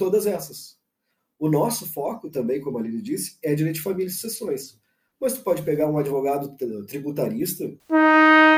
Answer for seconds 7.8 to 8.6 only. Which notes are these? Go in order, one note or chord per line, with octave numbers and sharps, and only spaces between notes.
D#4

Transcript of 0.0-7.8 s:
todas essas. O nosso foco também, como a Aline disse, é direito de família e sucessões. Mas tu pode pegar um advogado tributarista